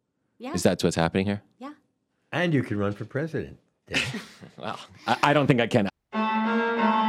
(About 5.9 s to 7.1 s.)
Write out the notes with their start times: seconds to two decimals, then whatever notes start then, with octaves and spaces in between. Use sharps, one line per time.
6.13 A3
6.45 A#3
6.77 A3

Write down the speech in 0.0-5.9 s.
Yeah. Is that what's happening here? Yeah. and you can run for president. well, I, I don't think I can.